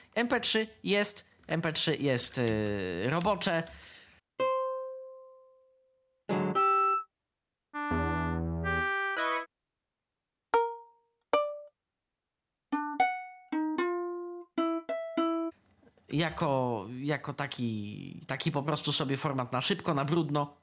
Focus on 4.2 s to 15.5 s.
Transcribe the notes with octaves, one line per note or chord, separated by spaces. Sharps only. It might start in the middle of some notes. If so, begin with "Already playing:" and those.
C5
D3 F#3 G#3
G4 E6
D4
E2
G4
E4 B4 D#5 C#6
A#4
D5
D4
F#5
D#4
F4
E4
E5
E4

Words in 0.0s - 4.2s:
MP3 jest, MP3 jest yy, robocze,